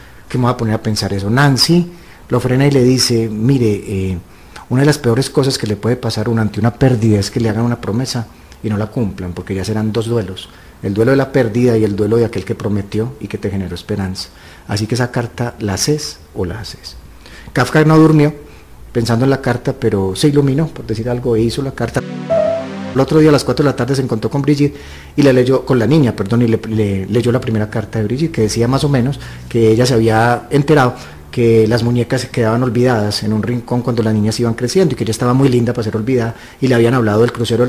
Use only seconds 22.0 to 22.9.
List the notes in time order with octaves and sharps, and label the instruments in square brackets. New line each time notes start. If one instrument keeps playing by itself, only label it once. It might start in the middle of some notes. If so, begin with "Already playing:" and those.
Already playing: [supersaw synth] D3 F#3 B3
[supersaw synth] G2 D#3 G3 C4 [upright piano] E5
[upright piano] D#5
E5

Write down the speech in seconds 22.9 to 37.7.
El otro día a las 4 de la tarde se encontró con Brigitte y le leyó, con la niña, perdón, y le leyó la primera carta de Brigitte, que decía más o menos que ella se había enterado que las muñecas se quedaban olvidadas en un rincón cuando las niñas iban creciendo y que ella estaba muy linda para ser olvidada y le habían hablado del crucero de